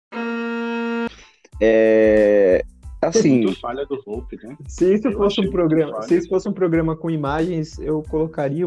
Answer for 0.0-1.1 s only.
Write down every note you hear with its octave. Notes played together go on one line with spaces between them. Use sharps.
A#3